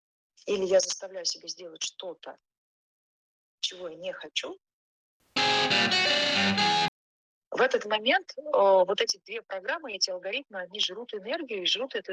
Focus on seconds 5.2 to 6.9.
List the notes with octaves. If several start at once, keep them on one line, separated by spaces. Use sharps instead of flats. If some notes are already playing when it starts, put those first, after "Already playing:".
C4 G#4
A#2 G3
F#4
C#4 D5
G2
E2 G#4